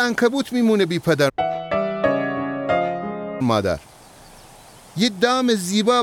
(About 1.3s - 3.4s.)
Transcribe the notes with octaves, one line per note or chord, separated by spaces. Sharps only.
E3 E5 F#5
G3 D5 E5
C#3 C#5 D#5
C#3
F3 D#5 F5
G#3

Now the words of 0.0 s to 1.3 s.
انکبوت میمونه بی پدر